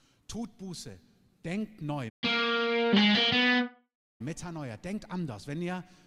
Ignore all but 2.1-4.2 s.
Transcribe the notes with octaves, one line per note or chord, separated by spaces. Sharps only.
A#3
G3
G#3
A#3
B3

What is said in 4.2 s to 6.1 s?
Metanoia. Denkt anders. Wenn ihr